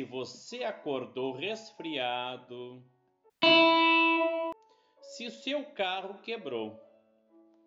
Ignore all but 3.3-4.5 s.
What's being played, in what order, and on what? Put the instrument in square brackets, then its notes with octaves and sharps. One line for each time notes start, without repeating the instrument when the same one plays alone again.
[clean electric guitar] E4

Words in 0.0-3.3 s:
você acordou resfriado,